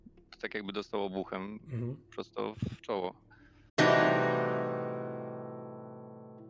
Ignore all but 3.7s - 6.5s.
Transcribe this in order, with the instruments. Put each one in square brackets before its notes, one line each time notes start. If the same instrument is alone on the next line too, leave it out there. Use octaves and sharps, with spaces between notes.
[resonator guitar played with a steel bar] A2 C3 E3 G3 D#4 F#4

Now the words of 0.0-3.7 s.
to tak jakby dostał obuchem Mhm. prosto w czoło.